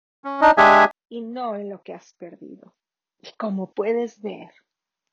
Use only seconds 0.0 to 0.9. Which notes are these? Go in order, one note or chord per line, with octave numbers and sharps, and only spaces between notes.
C#4
D4 D#4 D#5
G#3 D4 G4 G#4 E5 G#5